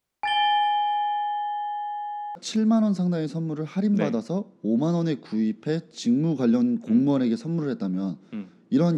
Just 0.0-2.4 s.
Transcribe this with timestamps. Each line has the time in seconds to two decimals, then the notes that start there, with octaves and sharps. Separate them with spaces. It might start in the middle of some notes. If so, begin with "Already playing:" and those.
0.23 G#5 A6 G7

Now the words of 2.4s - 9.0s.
7만 원 상당의 선물을 할인받아서 5만 원에 구입해 직무 관련 공무원에게 선물을 했다면 음. 이러한